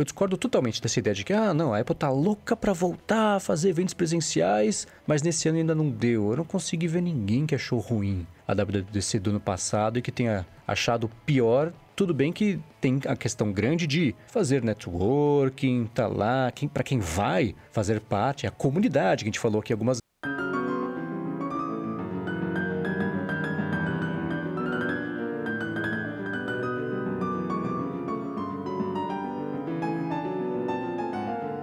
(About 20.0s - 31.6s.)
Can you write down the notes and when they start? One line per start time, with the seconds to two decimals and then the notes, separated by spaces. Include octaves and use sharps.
20.23 C#3 G6
20.38 F#3 F6
20.53 B3 C#6
20.68 C#3 C6
20.83 C4
20.96 E3
21.12 G3
21.25 C#3
21.40 C#4 C#6
21.50 D6
21.54 E3 D#6
21.69 A3
21.84 A2
21.99 F#2
22.13 C#3
22.27 E3 F#6
22.42 F#2
22.56 A#3 G6
22.70 D#3
22.85 G3 G#6
23.00 G2 G#6
23.14 C#4
23.29 D#3 G6
23.43 G#3 G#6
23.58 G2
23.72 E2 G6
23.86 C3 F#6
24.01 E3 F#6
24.16 E2
24.31 D4 G6
24.45 F#3
24.57 B3 E6
24.66 F6
24.72 A#2 F#6
24.81 G6
24.88 D4 G#6
25.04 F3
25.18 A#3
25.33 D3
25.46 A2 G6
25.61 E3 F#6
25.76 G#3 G6
25.84 G#6
25.90 A2 G6
26.05 D4
26.19 G3
26.26 G6
26.33 B3 F#6
26.48 B2 F#6
26.63 B3 D#6
26.77 D3
26.92 G3
27.06 F#2
27.21 B3 D6
27.35 E3
27.50 G#3 C#6
27.64 C3 D6
27.79 C#3
27.93 F3
28.08 A3 C#6
28.23 C#3
28.37 G2 C6
28.52 D3
28.66 F#3 B5
28.80 G2
28.95 D4 A#5
29.09 G3 G5
29.24 B3
29.38 D3
29.53 C#3
29.67 E3
29.82 A3 G#5
29.97 C#3
30.10 D4 A5
30.25 F#3
30.40 B3
30.54 A#2
30.68 C4 A5
30.83 F3
30.98 A3 G#5
31.13 G#2 F#5
31.27 A#3 F5
31.42 D3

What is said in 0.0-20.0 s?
discordo totalmente dessa ideia de que, ah, não, a Apple tá louca para voltar a fazer eventos presenciais, mas nesse ano ainda não deu. Eu não consegui ver ninguém que achou ruim a WWDC do ano passado e que tenha achado pior tudo bem que tem a questão grande de fazer networking, tá lá, quem, para quem vai fazer parte, é a comunidade que a gente falou aqui algumas